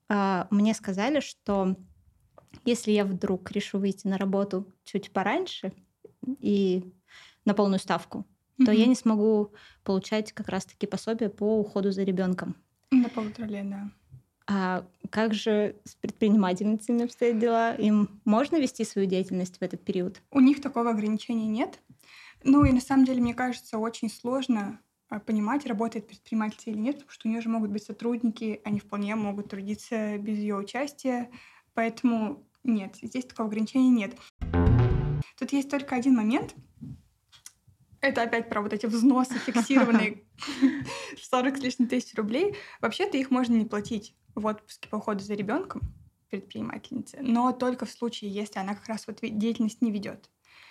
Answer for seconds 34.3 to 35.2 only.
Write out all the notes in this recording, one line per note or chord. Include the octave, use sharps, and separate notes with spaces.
E2
F2
A#2
B2
D3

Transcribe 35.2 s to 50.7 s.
Тут есть только один момент. Это опять про вот эти взносы фиксированные в 40 с лишним тысяч рублей. Вообще-то их можно не платить в отпуске по уходу за ребенком предпринимательницы, но только в случае, если она как раз вот деятельность не ведет.